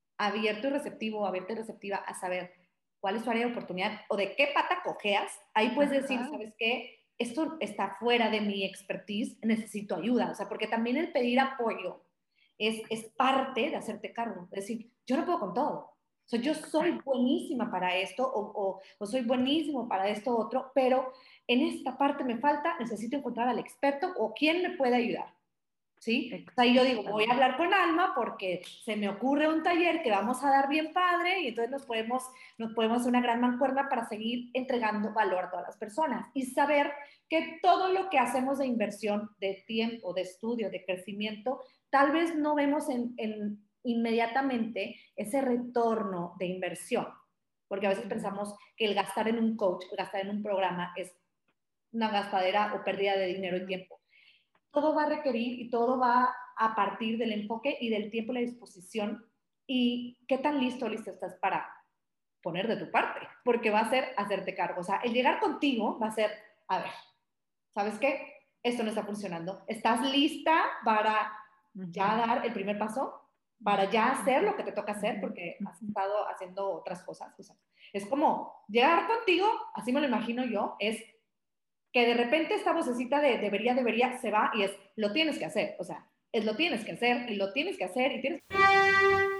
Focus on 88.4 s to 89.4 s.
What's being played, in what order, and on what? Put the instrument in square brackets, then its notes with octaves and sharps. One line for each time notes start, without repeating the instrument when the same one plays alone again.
[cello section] G4